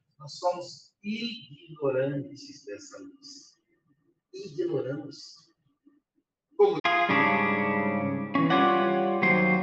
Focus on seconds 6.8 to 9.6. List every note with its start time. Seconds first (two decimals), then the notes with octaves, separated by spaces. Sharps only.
6.85 F4 G#4
7.09 G#2 C#3 G3 C#4 D4
8.35 E3 C#4
8.50 G3 F4 G4 C#5 D5 F#5
9.22 D#2 F#3 C5